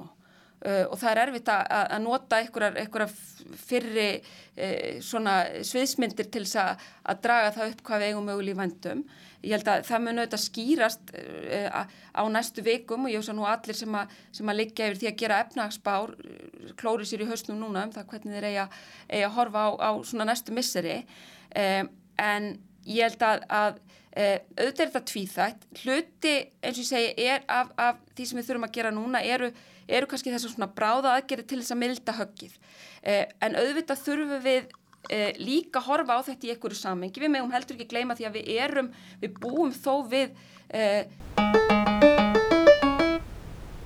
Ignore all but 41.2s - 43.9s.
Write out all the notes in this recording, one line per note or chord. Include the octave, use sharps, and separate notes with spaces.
G#3
A4
G#3
G#3
D4
G#3
A4
E4
D5
C#4
E4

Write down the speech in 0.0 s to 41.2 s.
á. Uh, og það er erfitt að, að nota einhverjar fyrri uh, svona sviðsmyndir til að, að draga það upp hvað við eigum möguleg í vandum. Ég held að það mun auðvitað skýrast uh, á næstu vikum og ég veist að nú allir sem að, að liggja yfir því að gera efnagsbár klóri sér í hausnum núna um það hvernig þeir eiga, að horfa á, á svona næstu misseri. En ég held að auðvitað er þetta tvíþætt. Hluti eins og ég segi er af, af því sem við þurfum að gera núna eru eru kannski þessar svona bráða aðgerði til þess að milda höggið. Eh, en auðvitað þurfum við eh, líka horfa á þetta í einhverju samengi. Við megum heldur ekki gleyma því að við erum, við búum þó við eh,